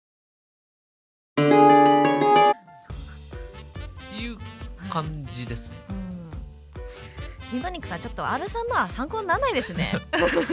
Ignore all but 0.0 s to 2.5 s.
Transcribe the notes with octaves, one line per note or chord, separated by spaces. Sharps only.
D3
G#4
D5
B5
C#5
G#4
D5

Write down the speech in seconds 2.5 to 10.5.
うていう感じですね。うん ジントニックさんちょっと R さんのは参考にならないですね。